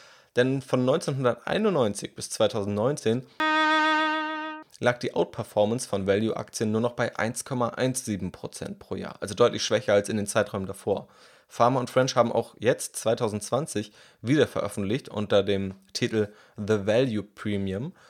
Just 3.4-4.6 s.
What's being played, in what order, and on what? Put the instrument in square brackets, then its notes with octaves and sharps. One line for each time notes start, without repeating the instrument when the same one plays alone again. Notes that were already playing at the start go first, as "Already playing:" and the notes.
Already playing: [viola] D#4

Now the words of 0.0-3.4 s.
Denn von 1991 bis 2019